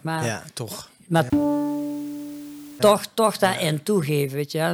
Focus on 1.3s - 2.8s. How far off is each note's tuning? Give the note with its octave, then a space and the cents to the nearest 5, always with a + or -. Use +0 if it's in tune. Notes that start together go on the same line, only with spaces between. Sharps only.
D4 -10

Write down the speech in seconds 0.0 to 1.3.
Maar, Ja, toch. maar Ja.